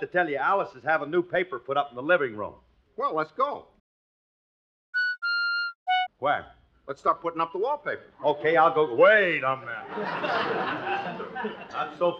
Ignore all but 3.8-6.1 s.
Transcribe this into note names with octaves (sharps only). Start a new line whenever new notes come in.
F#6
F6
F#5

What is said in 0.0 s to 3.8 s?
to tell you, Alice is having new paper put up in the living room. Well, let's go.